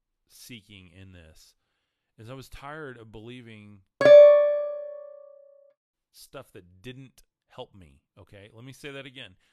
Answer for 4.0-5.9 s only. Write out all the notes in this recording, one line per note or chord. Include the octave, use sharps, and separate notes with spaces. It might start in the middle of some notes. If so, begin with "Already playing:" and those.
C#5 D5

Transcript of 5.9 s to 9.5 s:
stuff that didn't help me. Okay, let me say that again.